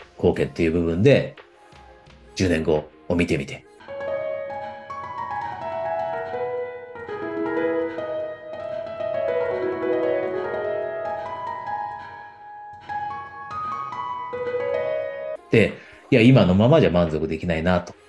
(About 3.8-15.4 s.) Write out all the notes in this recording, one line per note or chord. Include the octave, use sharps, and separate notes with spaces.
C#5
C#5
D#5
G#5
C#6
B5
A#5
G#5
A#5
F#5
E5
F#5
G#5
F#5
A#4
B4
A#4
G#4
E4
E4
A#4
B4
D#5
D#5
E5
E5
D#5
C#5
B4
A#4
F#4
E4
F#4
B4
D#5
C#5
F#4
G#4
A#4
D#5
E5
G#5
B5
A#5
G#5
G#5
C#6
D#6
C#6
B5
B4
B4
C#5
D#5